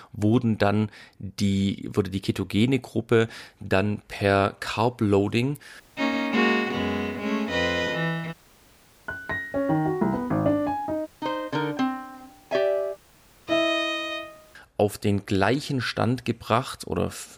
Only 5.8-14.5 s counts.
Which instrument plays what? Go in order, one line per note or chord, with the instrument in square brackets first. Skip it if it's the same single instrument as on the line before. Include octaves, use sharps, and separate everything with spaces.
[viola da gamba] A#3 C#4 D#4
G#3 A#3 F#4
F#2 G#3 B3
G#3 A3 C#4
F2 B4 D#5
E3
[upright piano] F#6
A#6
C#4
D#3
F#4
C2
B3
G#1
D4
G#5
D#4
[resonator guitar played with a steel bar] D#4 C5
D3 D#4 A#4
C4
G4 D5 E5 G#5
[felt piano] E4 E5 [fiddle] D#5